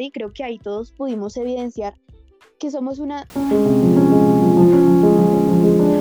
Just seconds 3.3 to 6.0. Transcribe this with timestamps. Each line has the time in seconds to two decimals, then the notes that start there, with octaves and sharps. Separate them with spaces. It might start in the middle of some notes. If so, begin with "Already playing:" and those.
3.36 C#4
3.51 G#3
3.65 C3
3.82 F3
3.96 C#4
4.12 G#3
4.27 C3
4.42 F3
4.57 F3
4.73 C#4
4.88 F3
5.03 G#3
5.19 F3
5.33 C#4
5.49 F3
5.64 G#3
5.79 D4